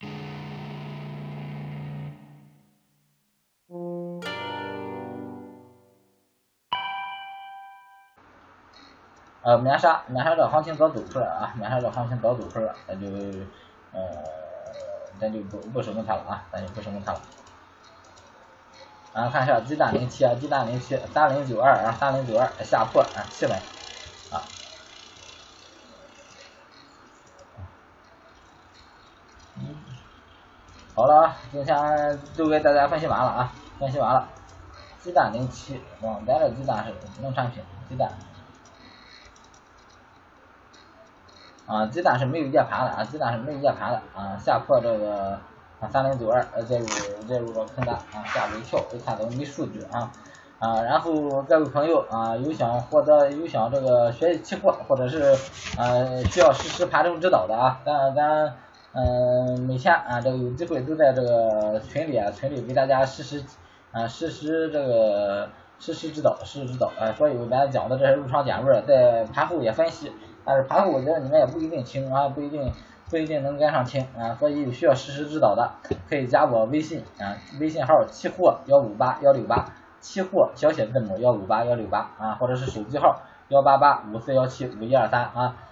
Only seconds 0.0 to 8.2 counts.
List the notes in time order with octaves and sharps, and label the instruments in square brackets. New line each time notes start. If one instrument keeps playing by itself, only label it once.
[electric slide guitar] D3 G#3
[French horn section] F3
[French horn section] G2 B2 [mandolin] D4 A#4
[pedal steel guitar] G5 B5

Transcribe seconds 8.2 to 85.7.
呃，棉纱，棉纱这行情早走出来啊，棉纱这行情早走出来，咱就呃，咱就不不守护它了啊，咱就不守护它了。啊，看一下鸡蛋零七啊，鸡蛋零七三零九二啊，三零九二下破啊，企稳啊。好了啊，今天都给大家分析完了啊，分析完了。鸡蛋零七，嗯，咱这鸡蛋是农产品，鸡蛋啊，鸡蛋是没有夜盘的啊，鸡蛋是没有夜盘的啊，下破这个啊三零九二，呃介入介入这空单啊，下微跳，一看都没数据啊啊，然后各位朋友啊，有想获得有想这个学习期货或者是呃需要实时盘中指导的啊，咱咱。嗯，每天啊，这个有机会都在这个群里啊，群里给大家实时啊实时这个实时指导，实时指导啊。所以咱讲的这些入场点位，在盘后也分析，但是盘后我觉得你们也不一定清啊，不一定不一定能跟上听啊。所以有需要实时指导的，可以加我微信啊，微信号期货幺五八幺六八，期货小写字母幺五八幺六八啊，或者是手机号幺八八五四幺七五一二三啊。